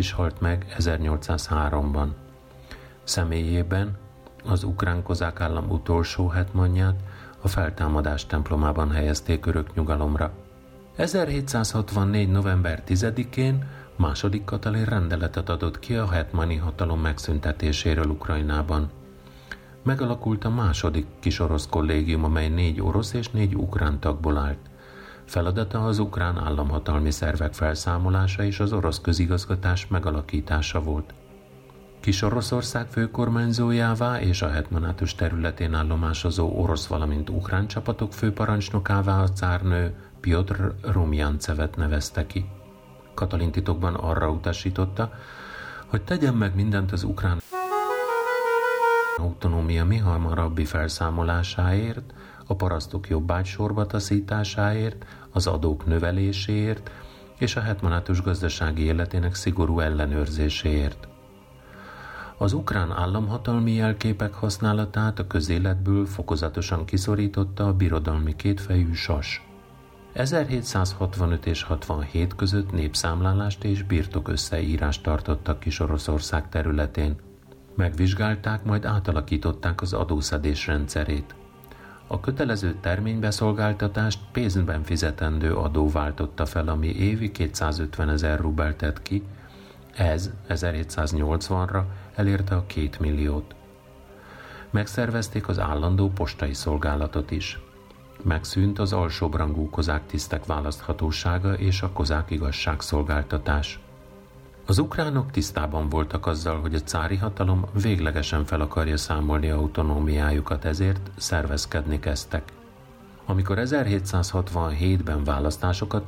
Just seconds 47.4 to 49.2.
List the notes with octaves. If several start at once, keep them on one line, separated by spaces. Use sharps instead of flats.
F#4
G#4
B4
A#4
B4
A#4
B4
A#4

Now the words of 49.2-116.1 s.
autonómia mi hamarabbi felszámolásáért, a parasztok jobbágy sorba taszításáért, az adók növeléséért és a hetmanátus gazdasági életének szigorú ellenőrzéséért. Az ukrán államhatalmi jelképek használatát a közéletből fokozatosan kiszorította a birodalmi kétfejű sas. 1765 és 67 között népszámlálást és birtok összeírást tartottak Kis Oroszország területén. Megvizsgálták, majd átalakították az adószedés rendszerét. A kötelező terménybeszolgáltatást pénzben fizetendő adó váltotta fel, ami évi 250 ezer rubel tett ki, ez 1780-ra elérte a két milliót. Megszervezték az állandó postai szolgálatot is. Megszűnt az alsóbrangú kozák tisztek választhatósága és a kozák igazságszolgáltatás. Az ukránok tisztában voltak azzal, hogy a cári hatalom véglegesen fel akarja számolni autonómiájukat, ezért szervezkedni kezdtek. Amikor 1767-ben választásokat